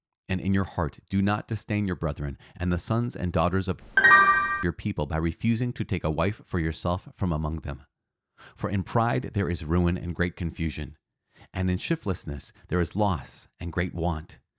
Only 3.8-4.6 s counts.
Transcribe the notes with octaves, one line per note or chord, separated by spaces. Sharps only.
G6
A#6
D6